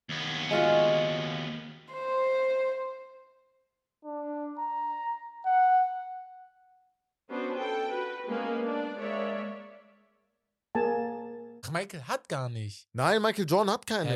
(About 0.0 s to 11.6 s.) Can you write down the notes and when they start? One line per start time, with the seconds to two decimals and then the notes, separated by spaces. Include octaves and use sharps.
0.09 D#2 B3
0.51 G#3 F4 F#4
1.94 C5
4.04 D4
4.59 A#5
5.45 F#5
7.29 B3 C#4 D4 F#4 C5
7.58 A4 G5
7.90 F#4 B4
8.28 G#3 A#3 B3 C#4 G#4
8.63 D4 D5
8.96 G#3 A#3 C#5 D5 E5
10.75 A#3 G#4 G#5 A5